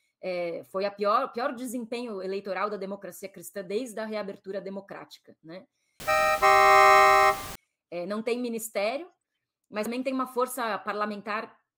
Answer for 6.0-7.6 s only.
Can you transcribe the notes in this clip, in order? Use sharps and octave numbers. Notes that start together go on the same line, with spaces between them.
D#5 G5 E6
G4 D#5 C6 C#6 E6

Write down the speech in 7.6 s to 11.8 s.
É, não tem ministério, mas também tem uma força parlamentar